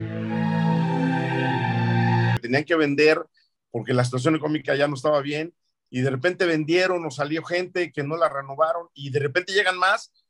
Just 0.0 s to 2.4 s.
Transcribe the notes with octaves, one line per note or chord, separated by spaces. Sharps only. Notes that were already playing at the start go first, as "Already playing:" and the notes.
Already playing: A2 E3
G#5 A#5
C3 E3 G5 A5
G#5 A#5
A#2 F3 G5 A5
G#5 A#5